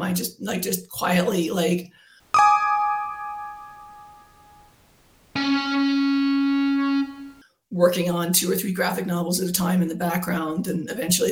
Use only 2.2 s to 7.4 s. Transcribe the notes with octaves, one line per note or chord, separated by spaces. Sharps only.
G#5 D6 D#6
C#4 G#5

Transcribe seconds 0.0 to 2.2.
I just like just quietly like